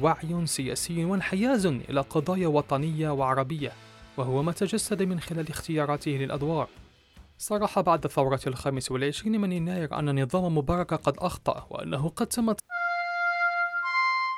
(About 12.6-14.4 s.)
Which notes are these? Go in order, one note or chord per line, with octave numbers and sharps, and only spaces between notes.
F5
C6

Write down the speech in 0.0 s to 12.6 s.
وعي سياسي وانحياز إلى قضايا وطنية وعربية وهو ما تجسد من خلال اختياراته للأدوار. صرح بعد الثورة الخامس والعشرين من يناير أن نظام مبارك قد أخطأ وأنه قد تمت